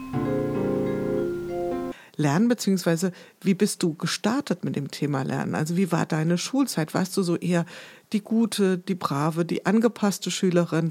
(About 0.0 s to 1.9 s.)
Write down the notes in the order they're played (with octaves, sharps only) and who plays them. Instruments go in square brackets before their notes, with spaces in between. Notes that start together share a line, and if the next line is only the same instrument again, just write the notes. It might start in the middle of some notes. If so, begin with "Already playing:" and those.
Already playing: [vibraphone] C4
[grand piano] A#2 D3
[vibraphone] F4 G#4 C5
[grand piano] G3 A#3 [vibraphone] C4
[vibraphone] F4 G#4 C5
F4
C5 F5
[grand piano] C4